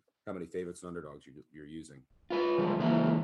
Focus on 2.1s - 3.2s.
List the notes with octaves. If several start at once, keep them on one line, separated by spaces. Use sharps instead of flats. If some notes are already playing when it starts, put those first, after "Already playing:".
F4 B4
C#3 F3 G3 G#3
C#3 E3 F#3 G#3 A#3 E4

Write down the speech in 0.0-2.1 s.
how many favorites and underdogs you, you're using.